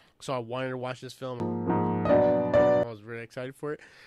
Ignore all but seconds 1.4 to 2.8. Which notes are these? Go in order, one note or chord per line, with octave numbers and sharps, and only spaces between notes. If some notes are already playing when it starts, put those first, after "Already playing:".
Already playing: G#2 F3 A#3
G#2 F3 A#3
D#5
B2 F#3 B3 D4 D5
B2 F#3 B3 D4 D5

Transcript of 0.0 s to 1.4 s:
so I wanted to watch this film.